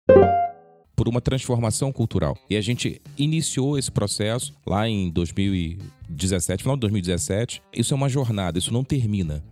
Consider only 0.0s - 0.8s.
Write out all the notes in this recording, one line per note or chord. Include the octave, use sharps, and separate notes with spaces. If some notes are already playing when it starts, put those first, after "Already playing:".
C5
G4
F5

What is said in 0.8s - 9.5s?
por uma transformação cultural. E a gente iniciou esse processo lá em 2017, final de 2017. Isso é uma jornada, isso não termina.